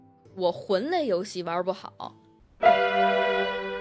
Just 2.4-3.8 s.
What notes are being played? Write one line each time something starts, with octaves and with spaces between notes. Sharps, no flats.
G3 B4 E5 F5